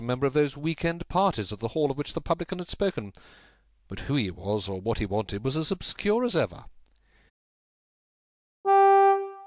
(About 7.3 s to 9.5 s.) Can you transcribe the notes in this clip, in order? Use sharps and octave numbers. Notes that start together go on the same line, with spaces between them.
G4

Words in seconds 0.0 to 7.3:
member of those week-end parties at the Hall of which the publican had spoken, but who he was or what he wanted was as obscure as ever.